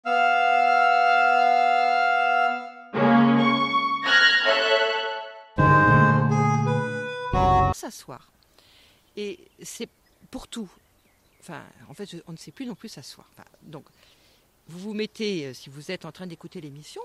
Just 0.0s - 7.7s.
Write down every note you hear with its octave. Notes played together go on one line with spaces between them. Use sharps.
B3 F5 E6 F6
C#3 G#3 A#3 C#4
C#6
F6 F#6 G#6 A#6
A4 C#5 E5 F#6
G2 D3 D#3 G#3 C5
A#2 D3 A3
G#4
B4
F#1 C2 F#3 F#4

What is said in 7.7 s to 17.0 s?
s'asseoir. Et c'est pour tout. Enfin, en fait, on ne sait plus non plus s'asseoir. Enfin, donc, vous vous mettez, si vous êtes en train d'écouter l'émission,